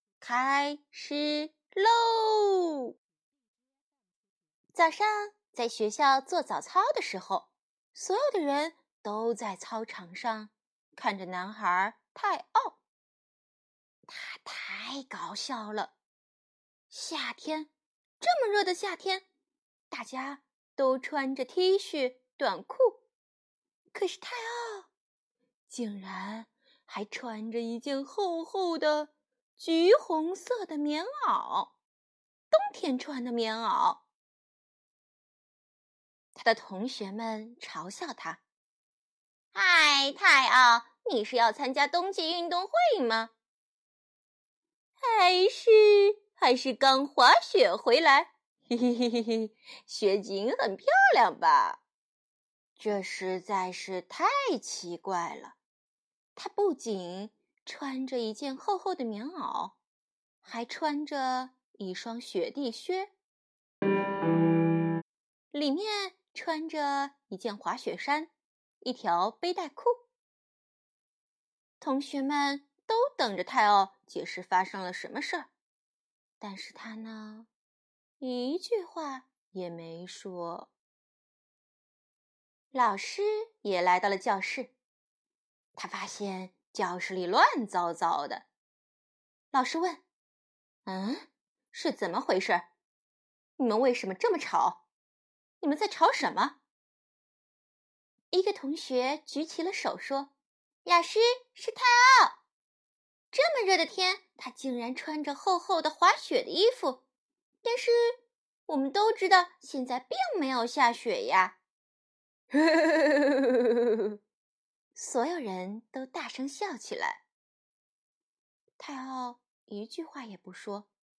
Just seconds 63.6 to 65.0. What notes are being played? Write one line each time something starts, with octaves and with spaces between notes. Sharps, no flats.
G3
E3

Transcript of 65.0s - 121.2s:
里面穿着一件滑雪衫，一条背带裤。同学们都等着泰奥解释发生了什么事儿。但是他呢，一句话也没说。老师也来到了教室，他发现教室里乱糟糟的。老师问：“嗯，是怎么回事？你们为什么这么吵？你们在吵什么？”一个同学举起了手说：“老师，是泰奥。”这么热的天，他竟然穿着厚厚的滑雪的衣服。但是我们都知道，现在并没有下雪呀！所有人都大声笑起来。泰奥一句话也不说，